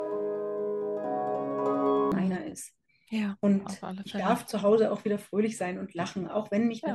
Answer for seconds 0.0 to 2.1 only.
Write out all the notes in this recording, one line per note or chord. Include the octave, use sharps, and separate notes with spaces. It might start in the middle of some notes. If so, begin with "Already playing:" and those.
Already playing: D#3 D#4 G#4 B4
G#3
D#4
G#3
D#3
G#4
C#3 F#4 B4
C#3 D#5
G#4 C#5
C#4
B4
G#4 C#5
C#4
C#6
G#3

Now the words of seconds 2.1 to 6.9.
meiner ist. Ja, und ich darf zu Hause auch wieder fröhlich sein und lachen, auch wenn mich ja.